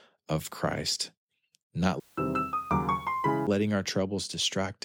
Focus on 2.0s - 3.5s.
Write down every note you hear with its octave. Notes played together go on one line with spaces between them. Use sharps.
E2 C3 D#3 G3 C4 E6
E6
D#6
D#2 C#3 F#3 A#3 D6
C#6
C6
C#3 E3 G#3 B5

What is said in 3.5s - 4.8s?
letting our troubles distract